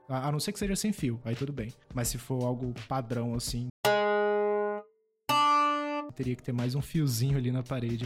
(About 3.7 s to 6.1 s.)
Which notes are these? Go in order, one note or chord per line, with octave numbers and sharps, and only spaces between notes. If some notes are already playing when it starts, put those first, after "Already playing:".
G#3
D4